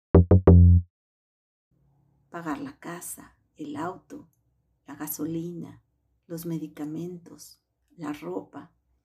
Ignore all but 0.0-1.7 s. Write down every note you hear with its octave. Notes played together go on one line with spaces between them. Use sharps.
F2
F#2
F2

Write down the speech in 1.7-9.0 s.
Pagar la casa, el auto, la gasolina, los medicamentos, la ropa,